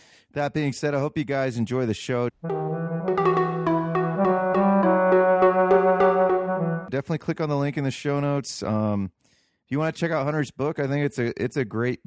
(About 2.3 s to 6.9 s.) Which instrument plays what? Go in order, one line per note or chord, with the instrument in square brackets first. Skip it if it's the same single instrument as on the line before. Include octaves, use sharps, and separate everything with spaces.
[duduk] E3
[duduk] D#3 [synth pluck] G4
[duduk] E3
E3
F#3
[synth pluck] F#4
[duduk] E3 [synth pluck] G4
[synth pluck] F#4
F#4
E4
F#4
[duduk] G3
[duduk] F#3 [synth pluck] F#4
[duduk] G3 [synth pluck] F#4
[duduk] F#3 [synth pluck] E4
[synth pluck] F#4
F#4
G4
G4
F#4
[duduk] F#3
E3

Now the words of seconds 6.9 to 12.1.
Definitely click on the link in the show notes. Um, if you want to check out Hunter's book, I think it's a it's a great